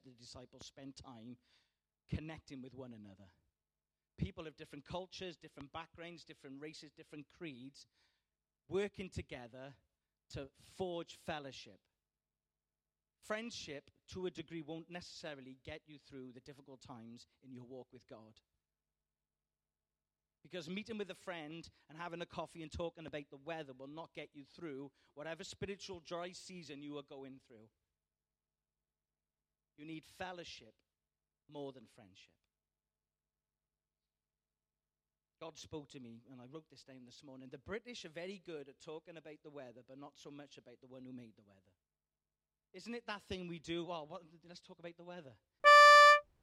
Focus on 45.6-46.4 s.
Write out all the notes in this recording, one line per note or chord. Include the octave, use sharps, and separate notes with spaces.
D5